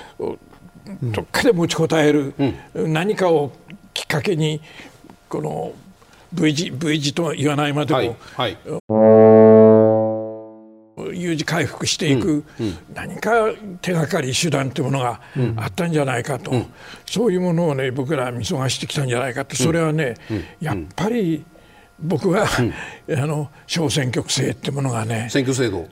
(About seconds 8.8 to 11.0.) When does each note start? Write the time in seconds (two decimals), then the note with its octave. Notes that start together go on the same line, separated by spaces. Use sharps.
8.91 A2